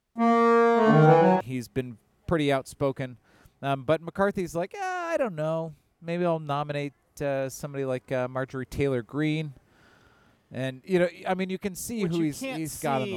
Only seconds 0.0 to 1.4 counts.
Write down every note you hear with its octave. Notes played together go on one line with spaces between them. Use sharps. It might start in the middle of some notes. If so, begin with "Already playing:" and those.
A#3
A3
D3
D#3
E3
F#3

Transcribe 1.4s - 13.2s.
He's been pretty outspoken. Um, but McCarthy's like, ah, I don't know. Maybe I'll nominate uh, somebody like uh, Marjorie Taylor Greene. And you know, I mean, you can see What who he's he's got on the